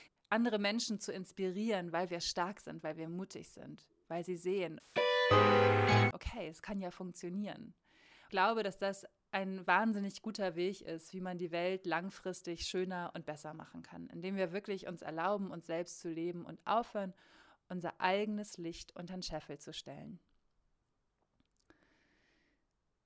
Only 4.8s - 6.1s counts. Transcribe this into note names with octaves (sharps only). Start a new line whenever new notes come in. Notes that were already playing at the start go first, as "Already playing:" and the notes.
B4 D5
G#2 B3 G4 G#4 C5 D#6
A2 G#3 G#5 C#7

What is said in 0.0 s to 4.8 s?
andere Menschen zu inspirieren, weil wir stark sind, weil wir mutig sind, weil sie sehen,